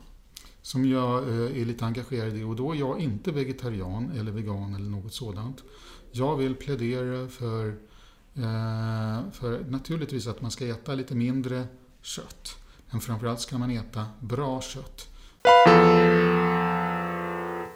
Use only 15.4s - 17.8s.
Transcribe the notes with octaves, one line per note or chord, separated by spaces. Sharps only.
B4 F5 B5
E2 F3 A4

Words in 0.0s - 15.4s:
Som jag eh, är lite engagerad i och då är jag inte vegetarian eller vegan eller något sådant. Jag vill plädera för, eh, för naturligtvis att man ska äta lite mindre kött. Men framförallt ska man äta bra kött.